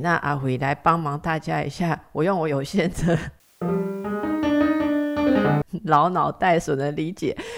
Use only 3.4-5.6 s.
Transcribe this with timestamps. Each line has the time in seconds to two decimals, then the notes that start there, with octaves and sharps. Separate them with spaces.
3.61 F3
3.68 G3
4.04 G#3
4.23 D#4
4.43 D4
4.61 D#4
4.80 D4
5.17 D4
5.27 C4
5.35 G#3
5.45 D3